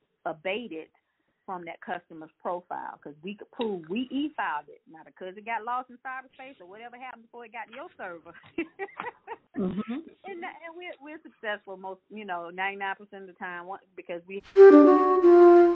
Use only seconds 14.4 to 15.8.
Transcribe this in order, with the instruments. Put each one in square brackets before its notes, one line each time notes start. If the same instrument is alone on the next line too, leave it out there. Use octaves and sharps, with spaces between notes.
[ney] G4
D4
F#4
F4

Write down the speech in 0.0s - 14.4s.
abated from that customer's profile because we could prove we e-filed it. not because it got lost in cyberspace or whatever happened before it got to your server. mm-hmm. And, that, and we're, we're successful most, you know, 99% of the time because we